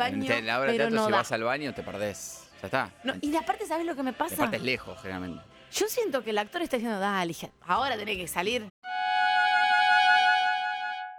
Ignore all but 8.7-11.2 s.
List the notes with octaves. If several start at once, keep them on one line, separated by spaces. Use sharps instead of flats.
F#5 G#5